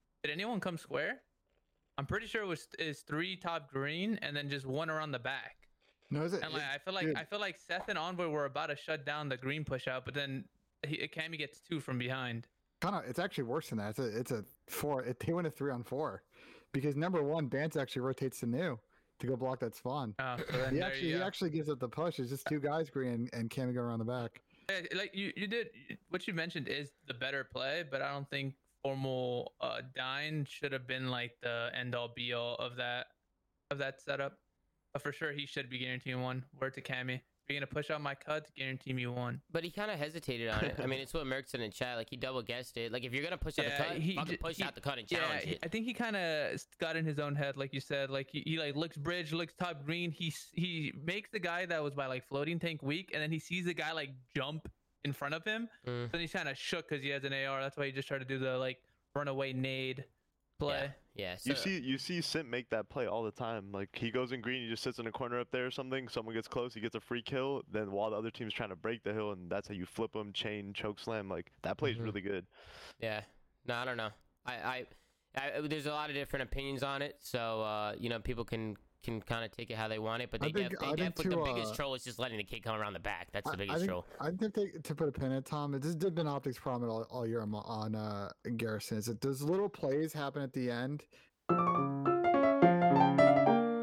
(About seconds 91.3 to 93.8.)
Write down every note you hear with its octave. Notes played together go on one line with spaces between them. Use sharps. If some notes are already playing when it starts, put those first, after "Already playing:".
F3 E6
D6
C#6
C#3 D6
F4 E6
F5
C#4
E5
F3 F5
F5
C#3
A5
G5
D4 E5
F5
E5
A#3 G5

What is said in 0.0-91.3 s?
did anyone come square? I'm pretty sure it was is three top Green and then just one around the back. No, is it? And like I feel like dude, I feel like Seth and Envoy were about to shut down the Green push out, but then he, Cammy gets two from behind. Kind of it's actually worse than that. It's a it's a four. It, they went a three on four because number one, Bance actually rotates to new to go block that spawn. Oh, so then He actually he actually gives up the push. It's just two guys green and, and Cammy going around the back. Yeah, like you, you did what you mentioned is the better play, but I don't think formal uh Dine should have been like the end all be all of that of that setup. But for sure he should be guaranteeing one. Word to Cammy. You're gonna push out my cut, to guarantee me one. But he kind of hesitated on it. I mean, it's what Merk said in chat. Like he double guessed it. Like if you're gonna push out the cut, he fucking push he- out the cut and challenge he- it. I think he kind of got in his own head, like you said. Like he, he like looks bridge, looks top green. He he makes the guy that was by like floating tank weak, and then he sees the guy like jump in front of him. Mm. Then he's kind of shook because he has an AR. That's why he just tried to do the like runaway nade play. Yeah, yeah. So, You see, you see Simp make that play all the time. Like he goes in green, he just sits in a corner up there or something. Someone gets close, he gets a free kill. Then while the other team's trying to break the hill, and that's how you flip them, chain, choke slam. Like that play is Mhm. really good. Yeah. No, I don't know. I, I, I there's a lot of different opinions on it, so uh, you know, people can can kind of take it how they want it. But they think- def- they def- the biggest uh, troll is just letting the kid come around the back. That's the biggest I think, troll. I think they, to put a pin in it, Tom, this has been Optics' problem all, all year on, on uh, Garrison. Is that those little plays happen at the end,